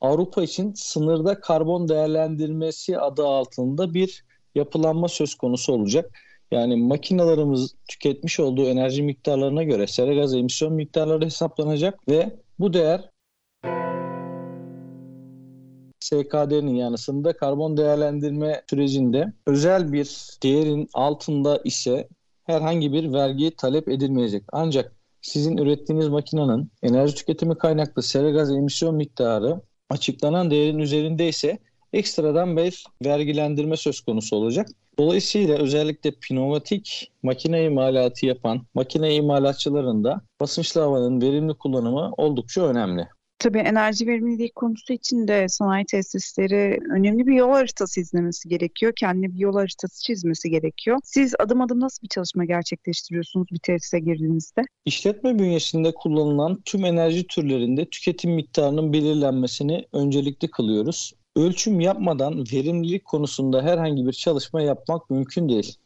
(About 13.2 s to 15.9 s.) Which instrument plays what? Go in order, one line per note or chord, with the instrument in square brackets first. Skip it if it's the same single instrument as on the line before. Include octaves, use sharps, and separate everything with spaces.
[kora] C3 F3 B4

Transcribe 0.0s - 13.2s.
Avrupa için sınırda karbon değerlendirmesi adı altında bir yapılanma söz konusu olacak. Yani makinalarımız tüketmiş olduğu enerji miktarlarına göre sera gaz emisyon miktarları hesaplanacak ve bu değer